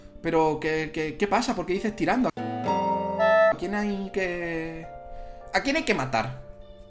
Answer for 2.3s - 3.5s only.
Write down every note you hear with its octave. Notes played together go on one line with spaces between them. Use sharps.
A2 B3
F2 G3 A#5
E5 A5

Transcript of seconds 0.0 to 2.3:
Pero, ¿qué, qué, qué pasa? ¿Por qué dices tirando?